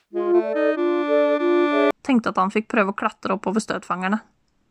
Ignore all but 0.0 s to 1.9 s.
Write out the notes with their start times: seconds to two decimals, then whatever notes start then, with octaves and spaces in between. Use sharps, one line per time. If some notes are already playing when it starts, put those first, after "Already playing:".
0.12 G#3 F4
0.33 A3
0.44 A4 D5
0.55 D#4
0.76 D4 F4
1.08 A4 D5
1.39 D4 F4
1.71 G#4 C#5 E5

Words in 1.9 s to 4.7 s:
tenkte at han fikk prøve å klatre oppover støtfangerne.